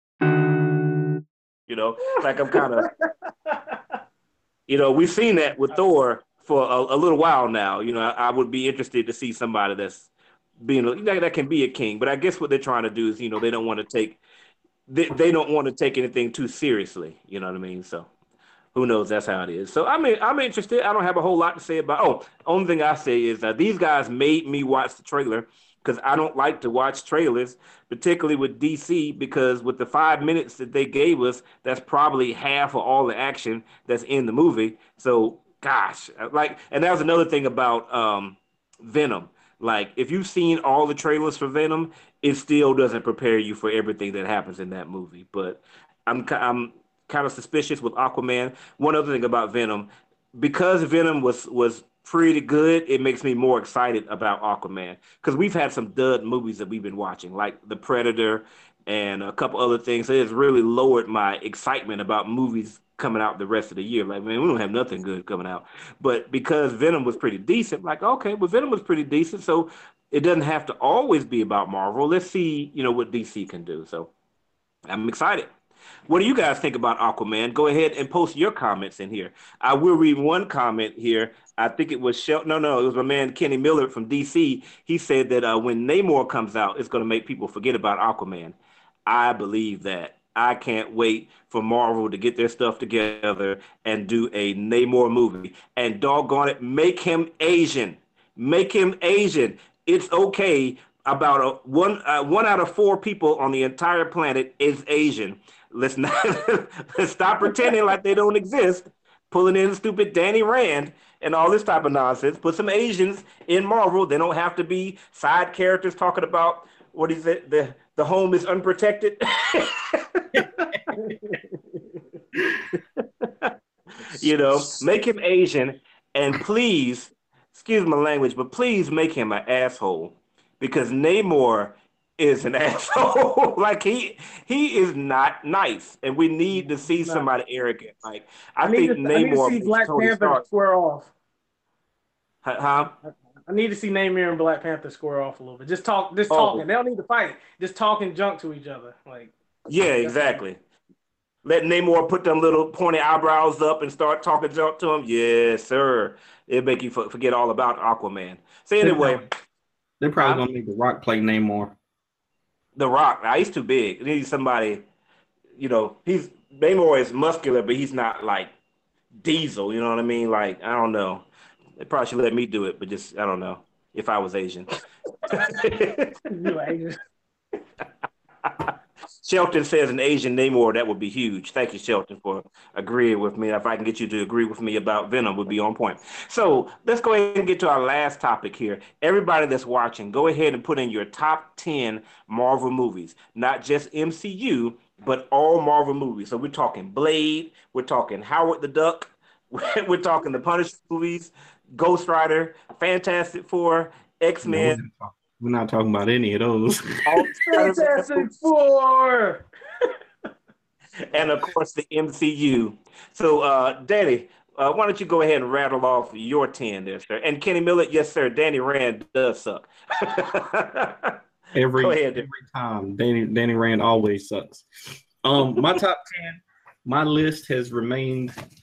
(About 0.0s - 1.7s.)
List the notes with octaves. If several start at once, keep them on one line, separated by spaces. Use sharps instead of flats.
D3 D#3 F#4